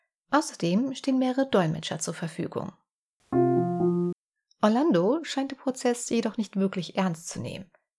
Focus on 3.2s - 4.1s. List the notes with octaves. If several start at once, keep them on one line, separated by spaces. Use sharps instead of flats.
C3 F4
F3
F3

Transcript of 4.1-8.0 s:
Orlando scheint den Prozess jedoch nicht wirklich ernst zu nehmen.